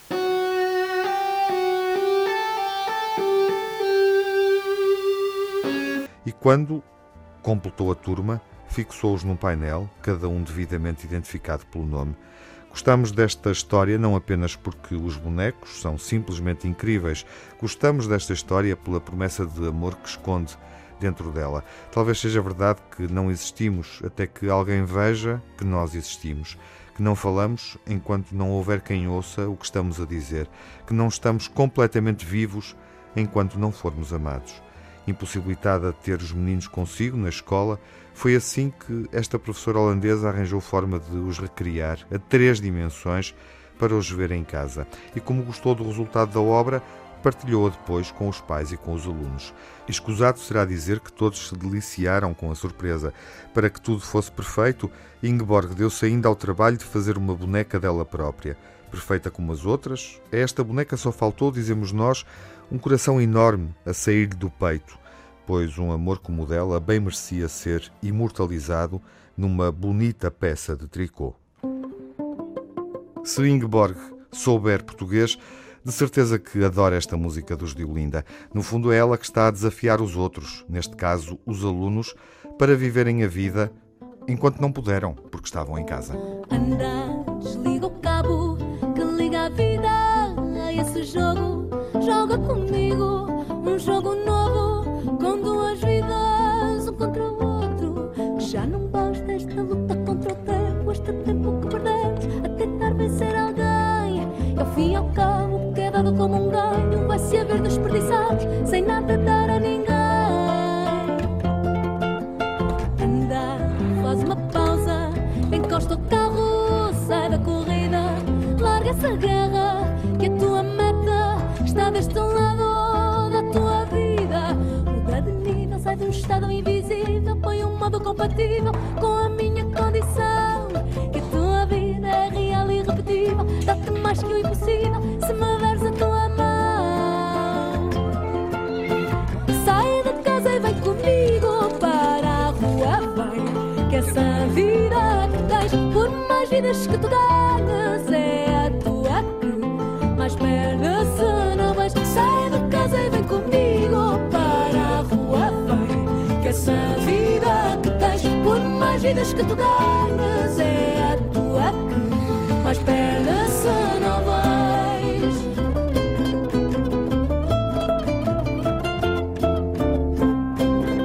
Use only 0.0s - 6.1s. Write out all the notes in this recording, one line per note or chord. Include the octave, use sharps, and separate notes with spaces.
F#4
G4
F#4
G4
A4
G4
A4
G4
A4
G4
C#4